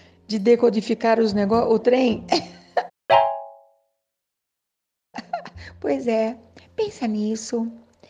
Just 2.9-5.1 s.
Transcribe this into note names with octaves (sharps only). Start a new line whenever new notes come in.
C#5 E5 G5 G#5 A#5 C6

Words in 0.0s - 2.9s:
de decodificar os negócios, o trem?